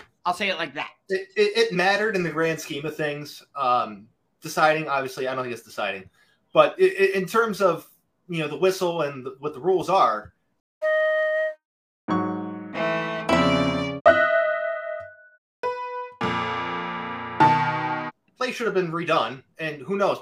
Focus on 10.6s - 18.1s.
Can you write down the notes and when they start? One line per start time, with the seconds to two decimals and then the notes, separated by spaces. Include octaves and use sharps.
10.82 D#5
12.08 G#2 F#3 C#6
12.73 E3 A3
13.29 E2 C#3 F3 C4 E4 D5 E5
14.06 D#5 E5 F#6
15.63 B4
16.21 F2 A#2
17.40 B2 D#3 A5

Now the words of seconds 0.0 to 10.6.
I'll say it like that. It, it, it mattered in the grand scheme of things. Um, deciding, obviously, I don't think it's deciding, but it, in terms of you know the whistle and the, what the rules are,